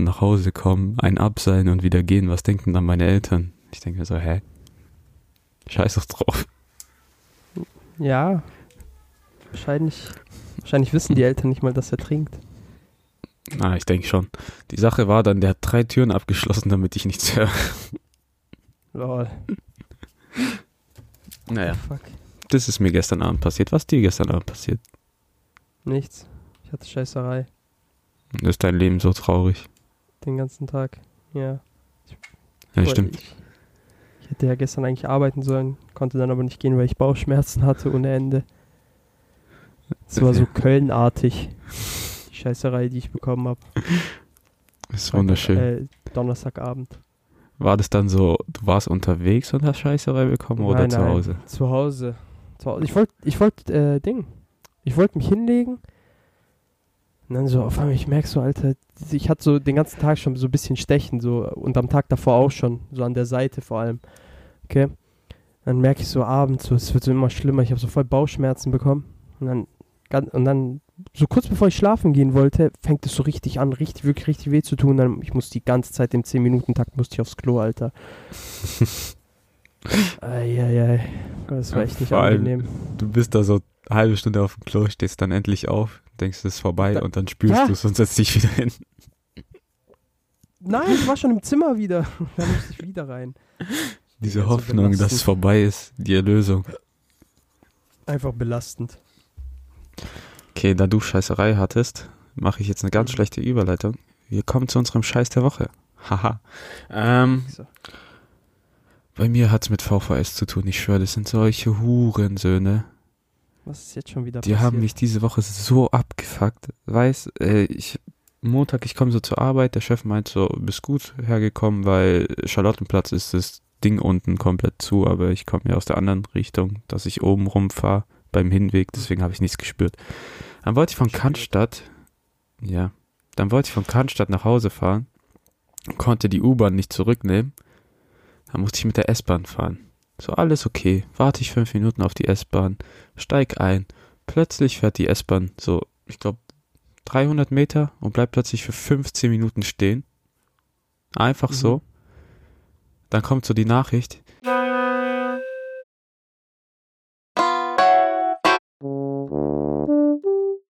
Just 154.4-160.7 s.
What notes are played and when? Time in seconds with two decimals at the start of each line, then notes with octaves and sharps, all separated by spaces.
154.45 B3 C5
157.37 B3 F4
157.78 E4 F#4 C#5 F#5
158.45 E4 F#4 G4 A4 C5 C#5
158.83 C#3
159.29 D2
159.88 D4
160.25 G4